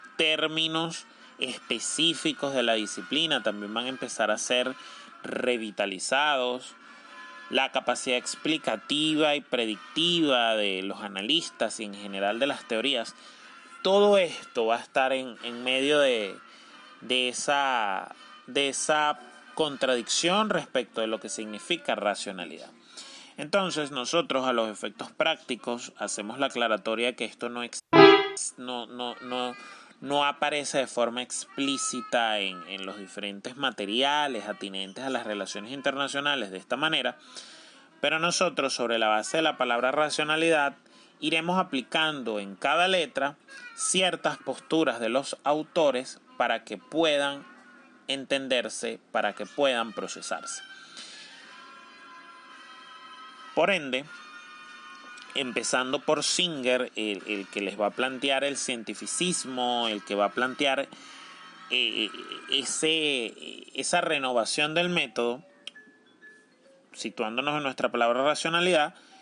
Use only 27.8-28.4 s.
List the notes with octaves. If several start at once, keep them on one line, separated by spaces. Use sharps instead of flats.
E4 G4 G#4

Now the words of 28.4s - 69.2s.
no, no, no, no aparece de forma explícita en, en los diferentes materiales atinentes a las relaciones internacionales de esta manera, pero nosotros sobre la base de la palabra racionalidad iremos aplicando en cada letra ciertas posturas de los autores para que puedan entenderse, para que puedan procesarse. Por ende, empezando por Singer, el, que les va a plantear el cientificismo, el que va a plantear eh, ese, esa renovación del método, situándonos en nuestra palabra racionalidad